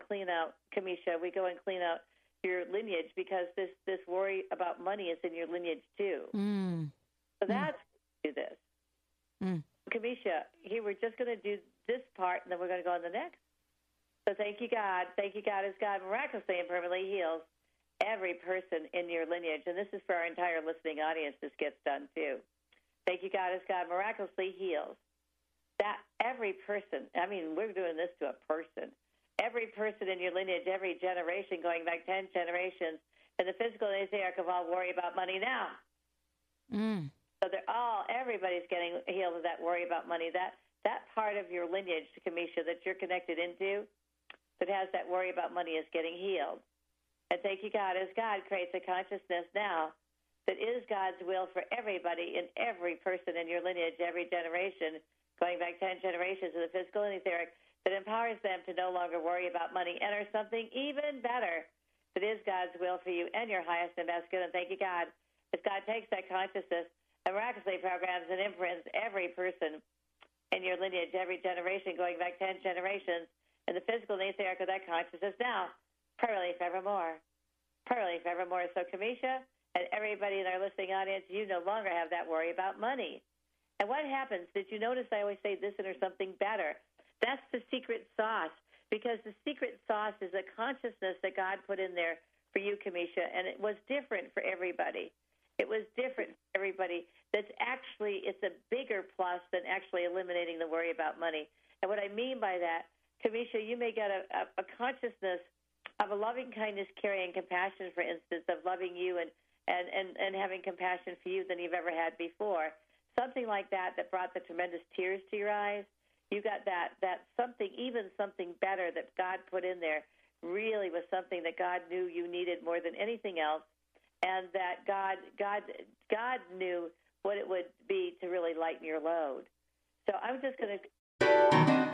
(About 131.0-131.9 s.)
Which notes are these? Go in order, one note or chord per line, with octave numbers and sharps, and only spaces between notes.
E4 F#4 G4 A4 B4 D5
B2 D#3 E3 F#3 B3
C4 D4 F#4 D#5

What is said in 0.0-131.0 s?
clean out, Kamisha, we go and clean out your lineage because this, this worry about money is in your lineage too. Mm. So that's mm. do this. Mm. Kamisha, here we're just going to do this part, and then we're going to go on the next. So thank you, God. Thank you, God, as God miraculously and permanently heals every person in your lineage. And this is for our entire listening audience. This gets done too. Thank you, God, as God miraculously heals that every person. I mean, we're doing this to a person. Every person in your lineage, every generation, going back ten generations, and the physical and etheric of all worry about money now. Mm. So they're all everybody's getting healed of that worry about money. That that part of your lineage, Kamisha, that you're connected into, that has that worry about money, is getting healed. And thank you, God, as God creates a consciousness now that is God's will for everybody and every person in your lineage, every generation, going back ten generations of the physical and etheric, that empowers them to no longer worry about money, enter something even better that is God's will for you and your highest and best good. And thank you, God, as God takes that consciousness and miraculously programs and imprints every person in your lineage, every generation, going back 10 generations, and the physical etheric of that consciousness now, permanently forevermore. Permanently forevermore. So, Kamisha and everybody in our listening audience, you no longer have that worry about money. And what happens? Did you notice I always say this and or something better? That's the secret sauce because the secret sauce is a consciousness that God put in there for you, Kamisha, and it was different for everybody. It was different for everybody. That's actually it's a bigger plus than actually eliminating the worry about money. And what I mean by that, Kamisha, you may get a, a, a consciousness of a loving kindness, caring, compassion, for instance, of loving you and, and, and, and having compassion for you than you've ever had before. Something like that that brought the tremendous tears to your eyes. You got that that something, even something better that God put in there, really was something that God knew you needed more than anything else, and that God God God knew what it would be to really lighten your load. So I'm just going to